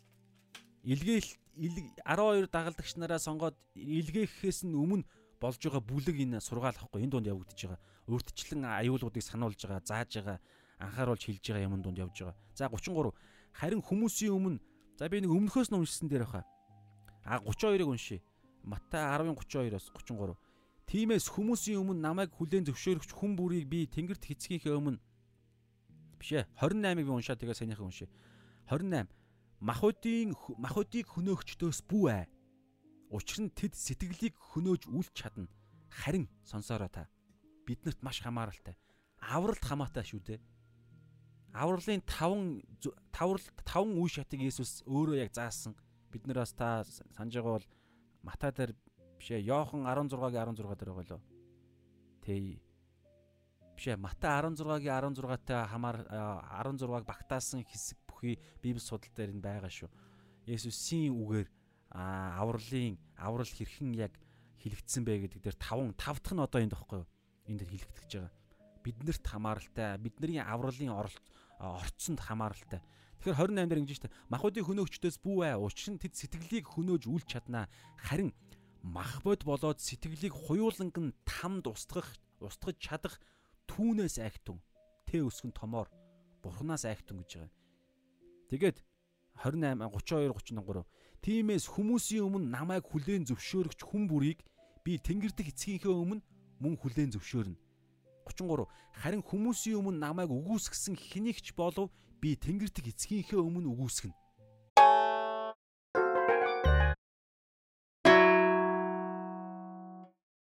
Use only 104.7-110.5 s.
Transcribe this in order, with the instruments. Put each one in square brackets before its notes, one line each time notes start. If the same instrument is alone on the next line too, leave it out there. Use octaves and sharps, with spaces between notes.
[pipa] A3 G4 C#5 G#5
[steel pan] F#4 A4 C5 [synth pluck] F5
[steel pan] C5 B5
A#4 G5 G#5
F#5 D6
[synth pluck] D2 F#6 A#6 [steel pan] C5 D5
[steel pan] G#5
[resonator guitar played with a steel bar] F#3 E4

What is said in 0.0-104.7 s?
Илгээл 12 дагалдагч нараа сонгоод илгээхээс нь өмнө болж байгаа бүлэг энэ сургаал ахгүй энэ дунд явагдаж байгаа. Өөртчлэн аюулгуудыг сануулж байгаа, зааж байгаа, анхааруулж хэлж байгаа юм дунд явж байгаа. За 33. Харин хүмүүсийн өмнө за би нэг өмнөхөөс нь уншсан дээр баха. А 32-ыг уншия. Матай 10:32-оос 33. Тиймээс хүмүүсийн өмнө намайг хүлээн зөвшөөрөгч хүн бүрийг би тэнгэрт хэцгийнхээ өмнө биш ээ 28-ыг би уншаад тэгээ саяныхаа уншия. 28 махуудын махуудыг хөнөөгчдөөс бүү ээ. Учир нь тэд сэтгэлийг хөнөөж үлч чадна. Харин сонсоороо та биднэрт маш хамааралтай. Авралт хамаатай шүү дээ. Авралын 5 тавралт 5 үе шатыг Есүс өөрөө яг заасан. Бид нараас та санаж байгаа бол Матай дээр Биш ээ. Йохан 16-гийн 16 дээр байгаа лөө. Тэ. Биш ээ. Матай 16-гийн 16-тай хамаар 16-г багтаасан хэсэг бүхий Библи судал дээр нь байгаа шүү. Есүсийн үгээр авралын аврал хэрхэн яг хилэгдсэн бэ гэдэг дээр 5 5 дахь нь одоо энд тахгүй юу? Энд хилэгдэж байгаа. Биднэрт хамааралтай, бидний авралын оролт орцсонд хамааралтай. Тэгэхээр 28 дээр ингэж штэ махуудын хөнөөгчдөөс бүү ээ. Учир нь тэд сэтгэлийг хөнөөж үл чаднаа. Харин мах бод болоод сэтгэлийг хуйууланг нь тамд устгах устгаж чадах түүнээс айхтун тэ өсгөн томоор бурхнаас айхтун гэж байгаа. Тэгээд 28 32 33 Тимээс хүмүүсийн өмнө намайг хүлээн зөвшөөрөгч хүн бүрийг би тэнгэр дэх эцгийнхээ өмнө мөн хүлээн зөвшөөрнө. 33 Харин хүмүүсийн өмнө намайг үгүйсгсэн хэнийгч болов би тэнгэр дэх эцгийнхээ өмнө үгүйсгэнэ.